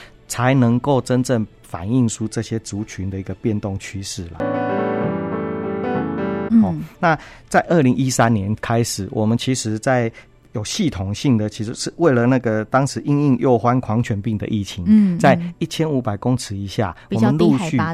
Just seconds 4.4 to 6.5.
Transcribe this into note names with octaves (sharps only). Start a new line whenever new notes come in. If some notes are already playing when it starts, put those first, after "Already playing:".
Already playing: A2 E3 B3 C#4 D4
B3
G3
A3
F#2 E3 G3
A3
G3
B3
F#2 C#3 E3 A3
G3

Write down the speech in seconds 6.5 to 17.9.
嗯，那在二零一三年开始，我们其实在有系统性的，其实是为了那个当时因应幼獾狂犬病的疫情，嗯，在一千五百公尺以下，我们陆续